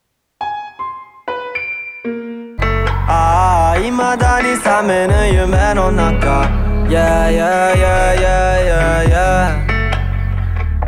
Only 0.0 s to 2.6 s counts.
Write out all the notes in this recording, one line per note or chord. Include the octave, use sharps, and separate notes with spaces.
G#5
C6
B4
D7
A#3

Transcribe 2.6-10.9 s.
ああ未だに覚めぬ夢の中。Yeah yeah yeah yeah yeah yeah